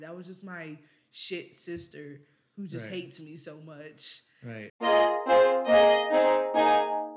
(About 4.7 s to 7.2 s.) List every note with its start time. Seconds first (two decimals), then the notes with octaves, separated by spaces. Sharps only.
4.83 A#3 F4 G#4 D#5
5.26 C4 F4 G#4 C5
5.68 A#3 G#4 D#5
6.12 C4 D#4 G#4
6.54 A#3 D#4 G#4 G#5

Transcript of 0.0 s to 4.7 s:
That was just my shit sister who just Right. hates me so much." Right.